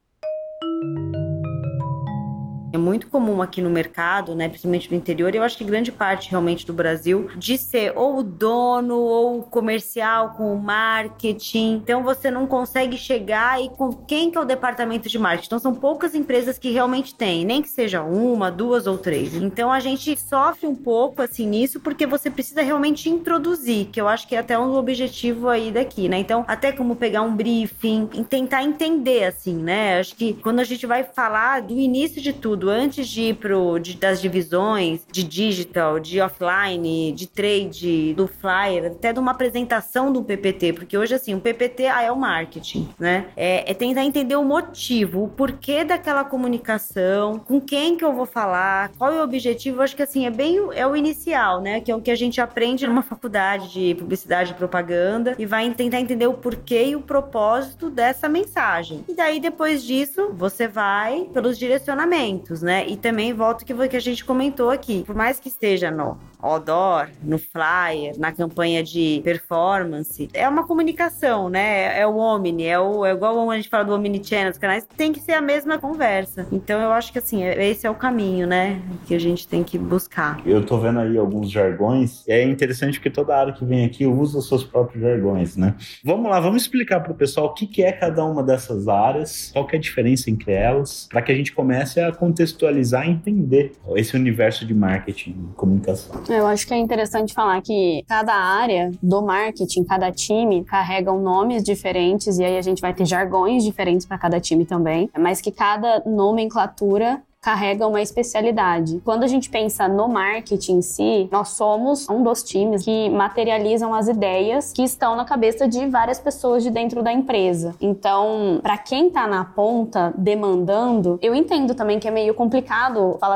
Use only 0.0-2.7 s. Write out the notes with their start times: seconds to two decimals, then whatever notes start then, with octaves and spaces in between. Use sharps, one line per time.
0.23 D#5
0.62 E4
0.82 D3
0.96 G2
1.14 D#3
1.44 C3
1.64 C#3
1.80 B5
2.07 G#3